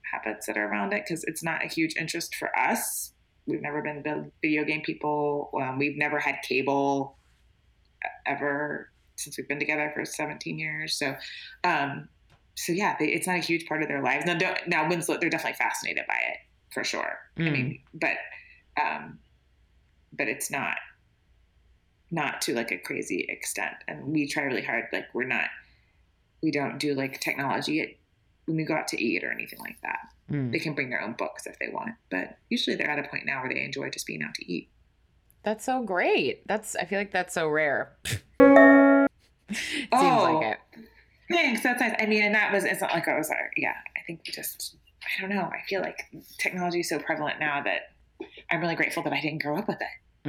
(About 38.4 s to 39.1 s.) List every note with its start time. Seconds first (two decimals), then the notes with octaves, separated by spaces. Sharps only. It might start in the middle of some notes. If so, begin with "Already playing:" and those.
Already playing: C#4 B4
38.56 E5